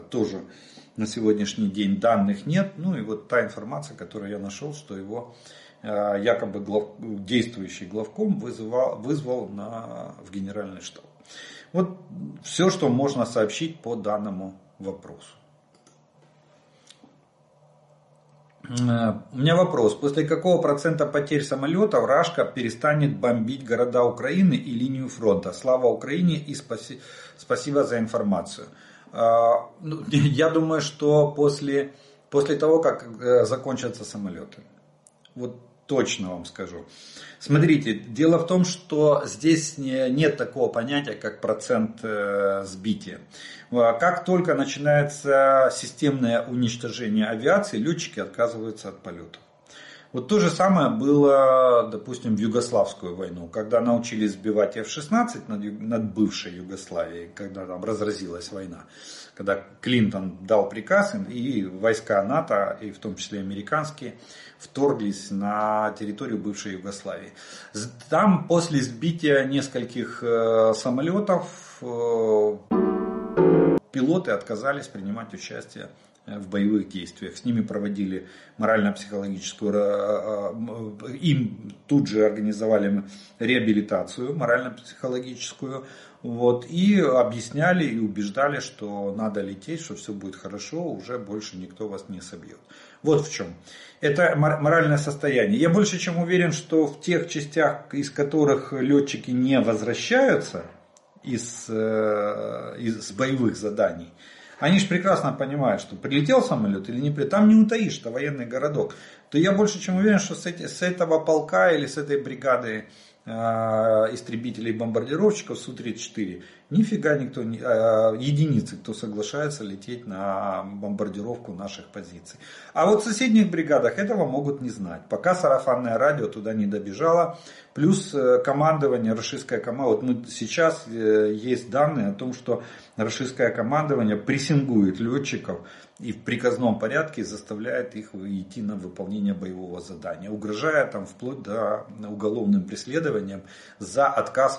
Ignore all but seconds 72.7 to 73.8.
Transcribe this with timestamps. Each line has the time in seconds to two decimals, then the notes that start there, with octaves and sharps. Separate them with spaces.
72.71 G3 A3 A#3 D#4 F#4
73.37 E3 F#3 C#4 F#4 A4
73.53 D#3 F3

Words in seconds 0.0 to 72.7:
тоже на сегодняшний день данных нет. Ну и вот та информация, которую я нашел, что его э, якобы глав, действующий главком вызывал, вызвал на, в генеральный штаб. Вот все, что можно сообщить по данному вопросу. Э, у меня вопрос. После какого процента потерь самолетов Рашка перестанет бомбить города Украины и линию фронта? Слава Украине и спаси... спасибо за информацию. Э, ну, я думаю, что после, после того, как э, закончатся самолеты. Вот точно вам скажу. Смотрите, дело в том, что здесь нет такого понятия, как процент э, сбития. А как только начинается системное уничтожение авиации, летчики отказываются от полетов. Вот то же самое было, допустим, в Югославскую войну, когда научились сбивать F-16 над, над бывшей Югославией, когда там разразилась война, когда Клинтон дал приказ, и войска НАТО, и в том числе американские, вторглись на территорию бывшей Югославии. Там после сбития нескольких э, самолетов э,